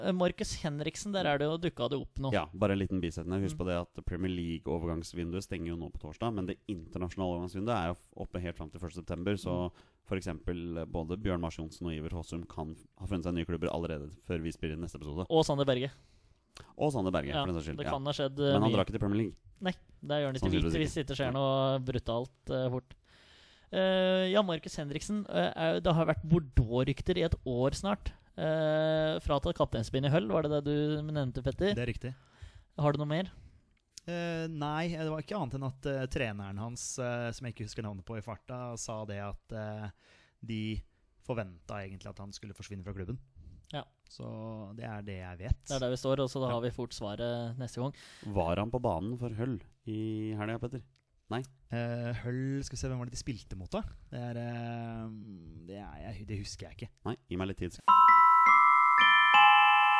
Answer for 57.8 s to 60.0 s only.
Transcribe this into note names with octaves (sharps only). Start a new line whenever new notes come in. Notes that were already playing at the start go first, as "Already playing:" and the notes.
B5 C6 E6
B6
D6 C7
A6 D7 G7
G#5 C6 E7 F#7